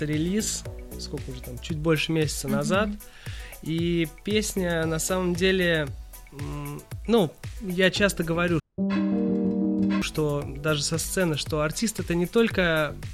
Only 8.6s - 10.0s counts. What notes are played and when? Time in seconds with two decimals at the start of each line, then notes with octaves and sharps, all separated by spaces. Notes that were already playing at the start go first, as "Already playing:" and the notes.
8.78 G3
8.95 D#4
9.12 A#3
9.28 G3
9.44 G3
9.61 D#4
9.79 G3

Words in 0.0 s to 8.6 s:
релиз, сколько уже там, чуть больше месяца назад, и песня на самом деле, ну, я часто говорю,